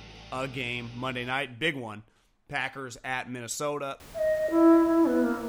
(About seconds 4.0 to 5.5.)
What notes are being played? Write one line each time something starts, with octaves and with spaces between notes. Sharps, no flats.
E5
D#5
E4
E4
B3
A#3